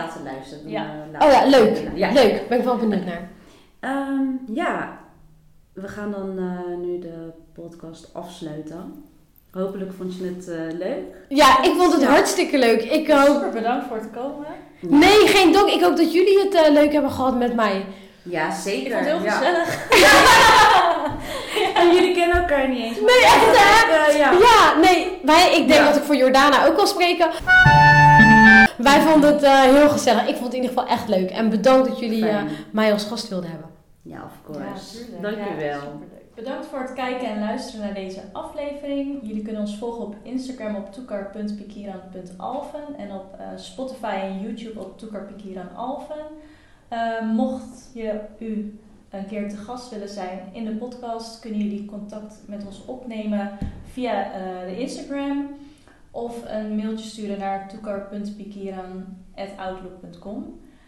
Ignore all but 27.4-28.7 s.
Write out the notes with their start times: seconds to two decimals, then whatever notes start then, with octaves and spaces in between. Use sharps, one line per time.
27.48 F#5
27.65 D3 A5
27.93 A5
28.19 A3 A5
28.46 G5